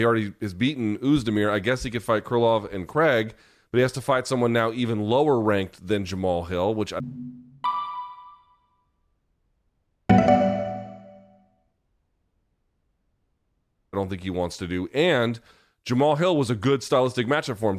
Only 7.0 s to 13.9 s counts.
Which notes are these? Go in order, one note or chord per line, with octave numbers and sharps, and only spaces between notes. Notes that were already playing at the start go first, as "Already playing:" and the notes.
Already playing: C#3 B3
B5 D6
A2 G3 B3 F#5
E5
D5 F#5